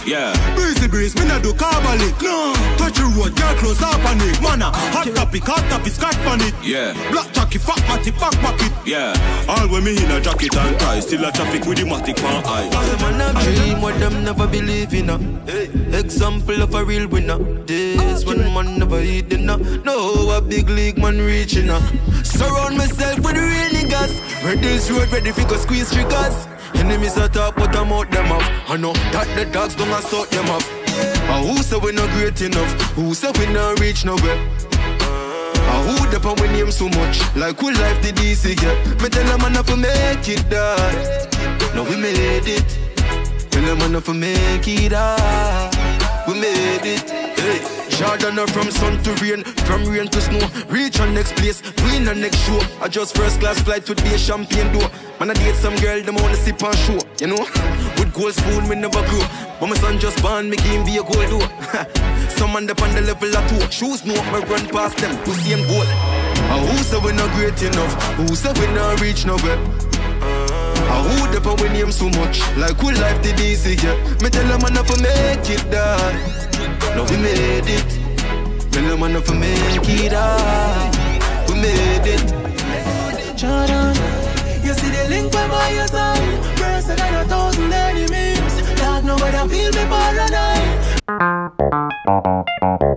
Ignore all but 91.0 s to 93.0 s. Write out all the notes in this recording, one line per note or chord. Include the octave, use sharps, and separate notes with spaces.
G#3
F3
C#2
D3
G#5
G2
F#2
F5
F#2
C#2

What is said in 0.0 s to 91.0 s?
Yeah. Breezy breeze, me not do carbon it. No. Touch the road, girl close up on it. Mana, hot topic, hot topic, scotch on it. Yeah. Black jockey, fat matty, back pocket. Yeah. All when me in a jacket and tie, still a traffic with the matic man eye. Cause them man a dream what them never believe in her. Example of a real winner. Days when man never eat dinner. No, a big league man reaching her. Surround myself with real niggas. Red this road ready fi go squeeze triggers. Enemies are talk but I'm out them off. I know that the dogs don't assault them off. Uh, who say we not great enough? Who say we not reach nowhere? Who the we name so much? Like who life did easy, yeah? Me tell them man to make it die. No, we made it. Tell them man to make it die. We made it. Hey. Jordan up from sun to rain, from rain to snow. Reach on next place, win the next show. I just first class flight with be a champagne door. Man, I date some girl, them wanna sip and show. You know, with gold spoon, me never grow. But my son just born, me game be a gold door. some man up on the level of two. Shoes no, me run past them, who see gold. Uh, who say we not great enough? Who say we not reach nowhere? Uh, who the pan we name so much? Like who life did easy, yeah? Me tell them man up make it die. No, we made it. Tell them man up make it die. We made it. Jordan, you see the link by my side. Worse than a thousand enemies. Dog, nobody feel me paranoid.